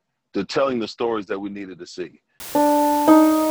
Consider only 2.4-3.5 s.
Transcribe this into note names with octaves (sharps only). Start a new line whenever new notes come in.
D4
D#4